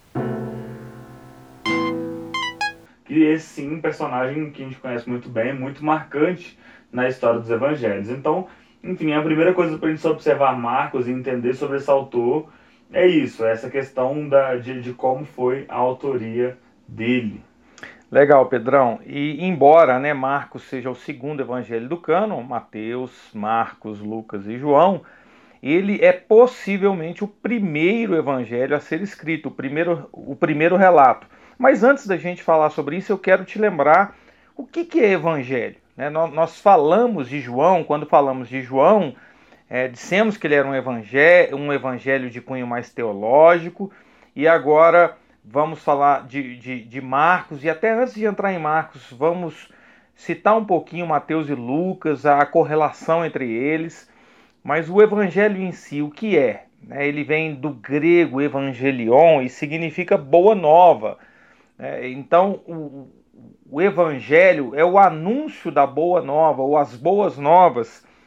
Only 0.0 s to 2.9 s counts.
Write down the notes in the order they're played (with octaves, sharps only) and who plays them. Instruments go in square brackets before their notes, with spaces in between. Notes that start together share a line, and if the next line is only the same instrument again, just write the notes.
[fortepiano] C2 B2 A3
[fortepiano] A2 E3 B3 [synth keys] C6
[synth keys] C6
B5
G#5